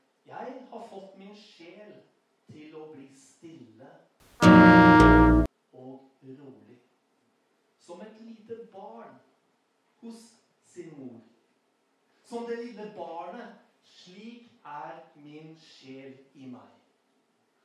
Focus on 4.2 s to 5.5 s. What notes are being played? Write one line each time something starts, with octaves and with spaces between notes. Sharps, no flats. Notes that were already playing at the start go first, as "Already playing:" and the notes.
F2 A#2 F#3 A#3 D#4
A#1 E2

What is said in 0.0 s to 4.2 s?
jeg har fått min sjel til å bli stille